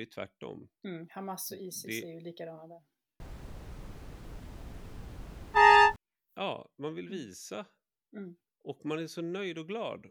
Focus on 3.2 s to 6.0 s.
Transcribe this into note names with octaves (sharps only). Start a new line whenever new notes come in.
G#4 A5 A#5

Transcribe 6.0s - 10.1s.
Ja, man vill visa. Mm. Och man är så nöjd och glad.